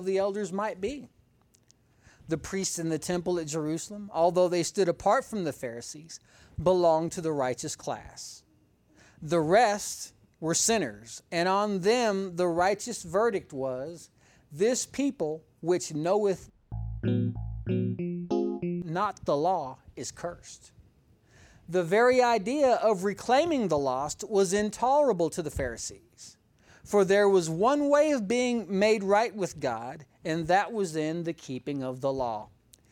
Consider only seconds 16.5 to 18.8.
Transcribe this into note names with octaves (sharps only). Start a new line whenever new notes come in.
A1
A2 F#3 B3
A1
A2 F#3 B3
F3
G#3 C4 F4 G#4
F3